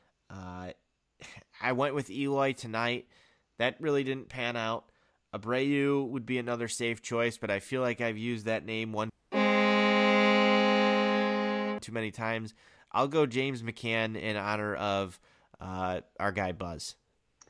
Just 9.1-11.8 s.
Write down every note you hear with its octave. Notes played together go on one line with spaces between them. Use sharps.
G#3 C4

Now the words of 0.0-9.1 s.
Uh, I went with Eloy tonight. That really didn't pan out. Abreu would be another safe choice, but I feel like I've used that name one